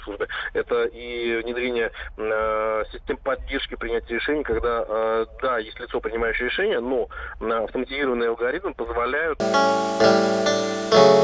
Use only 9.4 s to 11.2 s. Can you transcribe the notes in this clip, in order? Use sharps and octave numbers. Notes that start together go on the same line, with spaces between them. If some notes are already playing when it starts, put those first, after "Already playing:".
Already playing: A2 G3
C#4
A2 G3
D4
C#3 F#3 A3